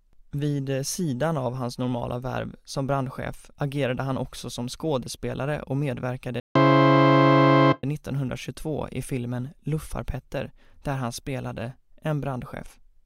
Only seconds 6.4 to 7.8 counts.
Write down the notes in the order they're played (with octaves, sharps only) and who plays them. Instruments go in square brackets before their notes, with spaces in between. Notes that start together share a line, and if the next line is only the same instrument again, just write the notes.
[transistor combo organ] C#3 E4 C5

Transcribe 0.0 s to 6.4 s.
Vid sidan av hans normala värv som brandchef agerade han också som skådespelare och medverkade